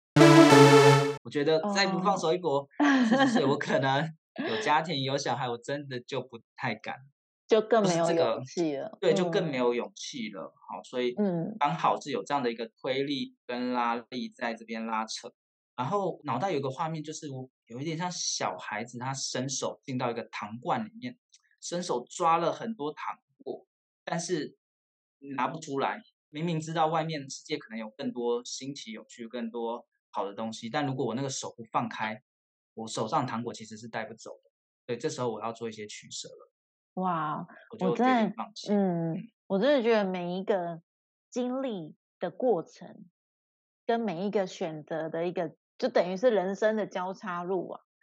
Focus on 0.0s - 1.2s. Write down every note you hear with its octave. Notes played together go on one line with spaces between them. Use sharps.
D3 E4
C#3 A4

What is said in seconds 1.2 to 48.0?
我觉得再不放手一搏，四十岁我可能有家庭有小孩，我真的就不太敢，就更没有勇气了。对，就更没有勇气了。好，所以嗯，刚好是有这样的一个推力跟拉力在这边拉扯，然后脑袋有个画面，就是我有一点像小孩子，他伸手进到一个糖罐里面，伸手抓了很多糖果，但是拿不出来。明明知道外面世界可能有更多新奇、有趣、更多好的东西，但如果我那个手不放开，我手上糖果其实是带不走的。对，这时候我要做一些取舍了。哇，我真的，嗯，我真的觉得每一个经历的过程，跟每一个选择的一个，就等于是人生的交叉路啊。